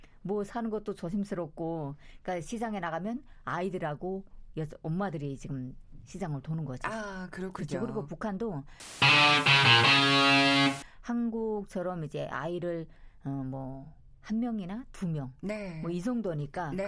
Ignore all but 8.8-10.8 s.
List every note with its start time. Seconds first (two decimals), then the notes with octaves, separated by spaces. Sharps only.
9.02 C#3
9.08 D3
9.47 C#3
9.66 A#2
9.85 C#3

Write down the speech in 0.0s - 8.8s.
뭐 사는 것도 조심스럽고 그러니까 시장에 나가면 아이들하고 여자, 엄마들이 지금 시장을 도는 거죠. 아, 그렇군요. 그렇죠. 그리고 북한도